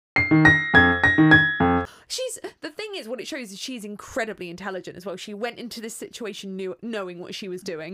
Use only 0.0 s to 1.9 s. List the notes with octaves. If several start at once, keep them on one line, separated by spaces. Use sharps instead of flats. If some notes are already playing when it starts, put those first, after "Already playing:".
C7
D#3
A#6
F2 G#6
A#6
D#3
G#6
F2